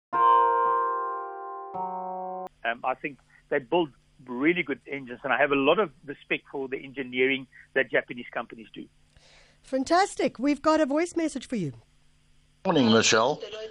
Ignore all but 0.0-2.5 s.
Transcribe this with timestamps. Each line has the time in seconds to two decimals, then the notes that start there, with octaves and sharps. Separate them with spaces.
0.13 F4 A#4 C5
0.65 G4
1.74 F#3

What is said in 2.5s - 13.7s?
um, I think they build really good engines, and I have a lot of respect for the engineering that Japanese companies do. Fantastic. We've got a voice message for you. Morning, Michelle.